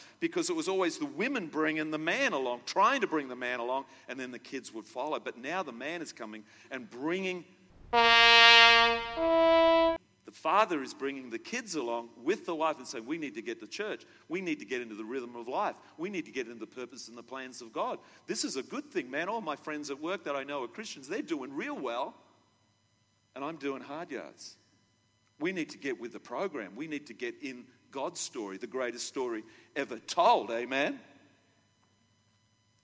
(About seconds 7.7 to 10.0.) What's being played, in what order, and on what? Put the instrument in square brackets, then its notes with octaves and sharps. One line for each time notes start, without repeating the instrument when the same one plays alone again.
[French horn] A#3
E4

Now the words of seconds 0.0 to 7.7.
because it was always the women bringing the man along, trying to bring the man along, and then the kids would follow. But now the man is coming and bringing,